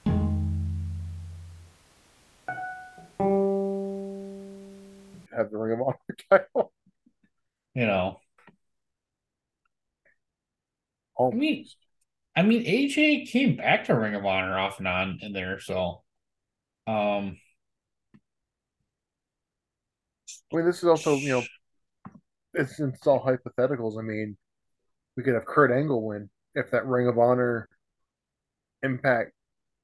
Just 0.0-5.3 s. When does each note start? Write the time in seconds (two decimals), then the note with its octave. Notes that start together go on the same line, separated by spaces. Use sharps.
0.06 F2 D#3 G#3
2.48 F#5
3.20 G3